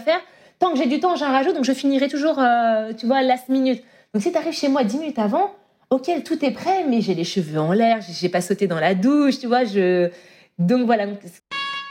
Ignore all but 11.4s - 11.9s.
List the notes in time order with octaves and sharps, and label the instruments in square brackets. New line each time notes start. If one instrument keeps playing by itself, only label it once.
[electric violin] C#5